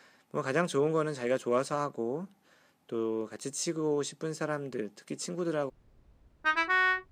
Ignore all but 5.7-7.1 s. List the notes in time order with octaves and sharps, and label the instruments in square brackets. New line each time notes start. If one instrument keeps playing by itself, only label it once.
[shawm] D#4
E4
F#4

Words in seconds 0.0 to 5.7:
뭐 가장 좋은 거는 자기가 좋아서 하고 또 같이 치고 싶은 사람들, 특히 친구들하고